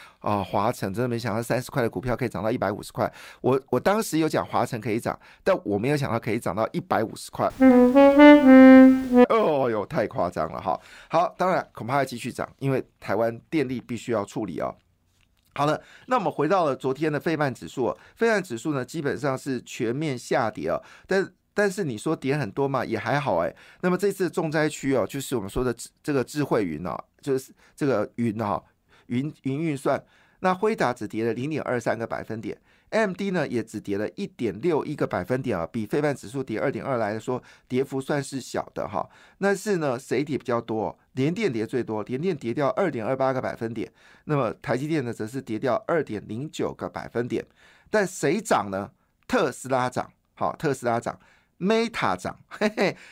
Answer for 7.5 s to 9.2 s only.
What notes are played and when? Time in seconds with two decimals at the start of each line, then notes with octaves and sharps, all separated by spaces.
7.61 C4
7.70 B3
7.93 C#4
8.16 D4
8.38 C4
9.08 B3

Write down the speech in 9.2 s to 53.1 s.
哦哟，太夸张了哈。好，当然恐怕要继续涨，因为台湾电力必须要处理哦。好了，那我们回到了昨天的费曼指数，费曼指数呢基本上是全面下跌啊，但。但是你说跌很多嘛，也还好哎。那么这次重灾区哦，就是我们说的这个智慧云哦，就是这个云啊，云云运算。那辉达只跌了零点二三个百分点，M D 呢也只跌了一点六一个百分点啊，比非半指数跌二点二来说，跌幅算是小的哈。但是呢，谁跌比较多？联电跌最多，联电跌掉二点二八个百分点。那么台积电呢，则是跌掉二点零九个百分点。但谁涨呢？特斯拉涨，好，特斯拉涨，Meta 涨，嘿嘿